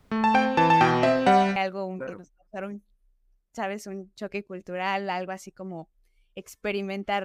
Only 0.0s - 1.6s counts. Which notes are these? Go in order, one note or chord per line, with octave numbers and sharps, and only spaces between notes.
A3
A5
C4 G5
E3 A5
A5
B2 G5
C4 E5
G3 F#5